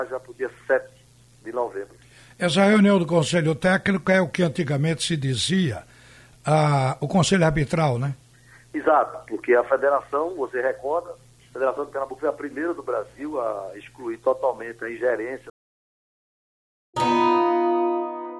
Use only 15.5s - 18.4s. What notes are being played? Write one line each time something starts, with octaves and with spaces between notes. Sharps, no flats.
B3 D#4 F4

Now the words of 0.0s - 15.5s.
já para o dia 7 de novembro. Essa reunião do Conselho Técnico é o que antigamente se dizia a, o Conselho Arbitral, né? Exato, porque a federação, você recorda, a Federação de Pernambuco foi a primeira do Brasil a excluir totalmente a ingerência